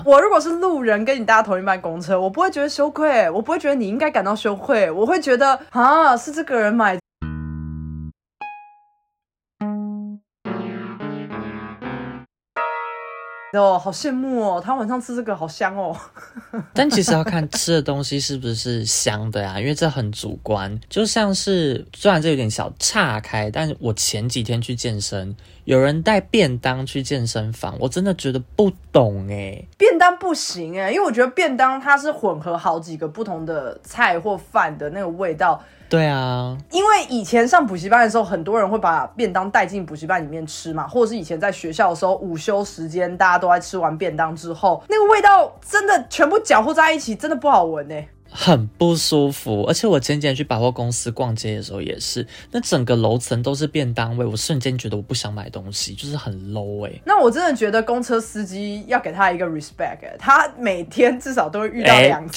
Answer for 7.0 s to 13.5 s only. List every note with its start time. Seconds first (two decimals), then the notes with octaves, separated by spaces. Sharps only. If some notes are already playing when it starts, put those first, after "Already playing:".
7.22 D#2
8.41 G#5
9.61 G#3
10.45 A#2 F#3 G3 A3
11.00 D3 G#3
11.30 D2 A2 G#3
11.82 C#2 C3 B3
12.56 A#4 C#5 D#5 E5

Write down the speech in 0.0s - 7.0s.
我如果是路人跟你搭同一班公车，我不会觉得羞愧，我不会觉得你应该感到羞愧，我会觉得啊，是这个人买。